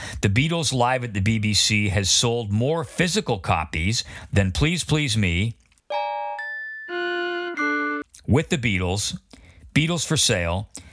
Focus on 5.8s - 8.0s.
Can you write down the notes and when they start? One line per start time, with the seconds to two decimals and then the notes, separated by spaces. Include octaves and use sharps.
5.90 D5 G#5 A#5
6.39 A6
6.90 F4 F#6
7.57 D4 A4 D6 F#6 C7